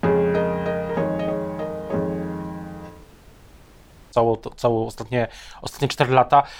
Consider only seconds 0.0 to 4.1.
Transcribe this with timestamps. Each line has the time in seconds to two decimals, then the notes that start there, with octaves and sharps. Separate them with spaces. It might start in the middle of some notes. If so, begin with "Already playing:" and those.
0.03 F2 C#3 G#3 G#4 C#5
0.34 A#4 D#5
0.66 A#4 D#5
0.89 A#4
0.97 F2 D#3 G#3 G#4 C#5
1.19 D#5
1.28 G#4 C#5
1.59 A#4 D#5
1.90 F2 D#3 G#3 G#4 C#5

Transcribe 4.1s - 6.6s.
całą, całą ostatnie, ostatnie 4 lata,